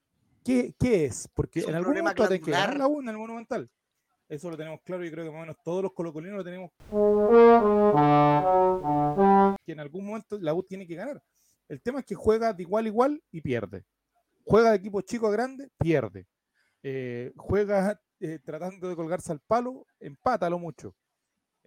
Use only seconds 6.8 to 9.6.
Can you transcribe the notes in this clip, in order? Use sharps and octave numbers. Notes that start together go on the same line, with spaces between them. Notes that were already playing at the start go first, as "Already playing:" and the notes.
G#3
A#3
G#3
D3
F#3
D3
G3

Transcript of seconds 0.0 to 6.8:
¿Qué, qué es? Porque Es en algún momento hay que ganar la U en el Monumental. Eso lo tenemos claro y creo que más o menos todos los colocolinos lo tenemos